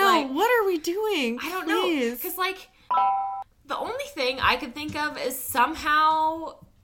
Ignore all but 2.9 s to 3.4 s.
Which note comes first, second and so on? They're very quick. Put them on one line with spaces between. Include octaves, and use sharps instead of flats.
B5 E6 G5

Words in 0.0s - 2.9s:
Like, what are we doing? I don't know because like